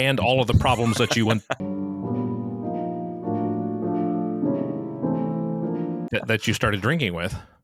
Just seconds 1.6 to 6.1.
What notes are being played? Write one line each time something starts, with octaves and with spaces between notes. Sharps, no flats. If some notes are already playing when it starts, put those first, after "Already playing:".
Already playing: G2 D3 F#3
A#2 G3 B3
F3 A#3 D#4
A2 F3 A#3 D4 F#4
F3 A3 D4
C3 D#3 G#3 C#4 E4
C3 E3 A3 C4
F3 A#3 D4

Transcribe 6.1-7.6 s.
that, you started drinking with.